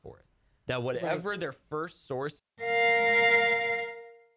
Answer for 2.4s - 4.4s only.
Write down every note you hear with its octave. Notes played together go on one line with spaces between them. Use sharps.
A#4 F5